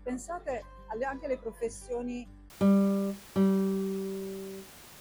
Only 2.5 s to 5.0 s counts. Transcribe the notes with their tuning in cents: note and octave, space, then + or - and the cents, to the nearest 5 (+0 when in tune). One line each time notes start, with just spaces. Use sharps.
G3 +10
G3 -25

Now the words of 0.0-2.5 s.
Pensate alle, anche alle professioni